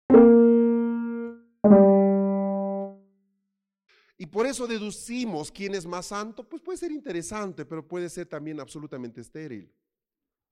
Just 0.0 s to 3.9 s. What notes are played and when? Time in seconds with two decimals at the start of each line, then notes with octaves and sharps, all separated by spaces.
0.10 C4
0.14 A#3
1.64 G#3
1.70 G3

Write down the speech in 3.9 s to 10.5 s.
y por eso deducimos quién es más santo, pues puede ser interesante, pero puede ser también absolutamente estéril.